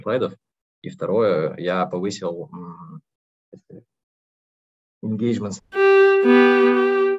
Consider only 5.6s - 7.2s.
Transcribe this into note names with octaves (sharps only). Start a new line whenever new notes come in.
G4
B3 G4
G4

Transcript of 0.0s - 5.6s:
слайдов, И второе, я повысил engagement с